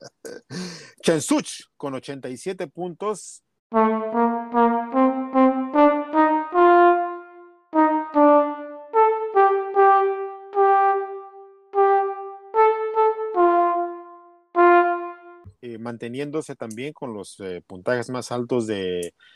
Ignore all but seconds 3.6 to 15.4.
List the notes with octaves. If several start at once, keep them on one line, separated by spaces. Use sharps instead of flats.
A3
A#3
A#3
C4
C4
D4
D#4
F4
D#4
D4
A4
G4
G4
G4
G4
A4
A4
F4
F4